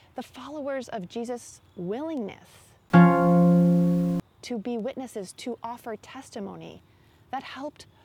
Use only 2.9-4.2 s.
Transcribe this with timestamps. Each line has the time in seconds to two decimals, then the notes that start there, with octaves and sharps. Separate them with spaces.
2.93 F3 C#4 F4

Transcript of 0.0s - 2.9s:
the followers of Jesus' willingness